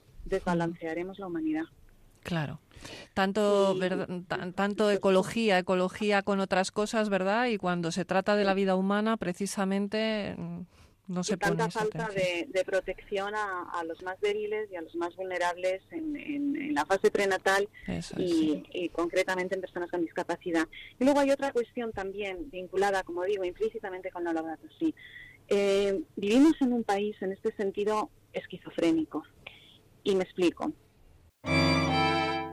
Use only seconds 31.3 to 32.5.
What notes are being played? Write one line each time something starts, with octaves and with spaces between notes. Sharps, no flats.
F2 D#3 C#4 E4 D6
E4 A4 G5